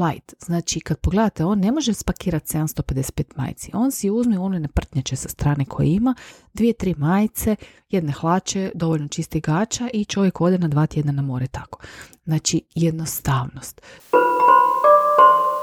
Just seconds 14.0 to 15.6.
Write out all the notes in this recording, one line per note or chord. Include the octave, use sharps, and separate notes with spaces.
F4 B4 C5 B5
B5
C5 C6
D5 D6
C5 C6